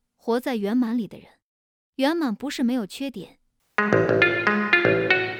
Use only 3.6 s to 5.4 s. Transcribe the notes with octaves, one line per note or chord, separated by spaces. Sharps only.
G#3
A1
A1
F4
G#3
F4
A1
F#4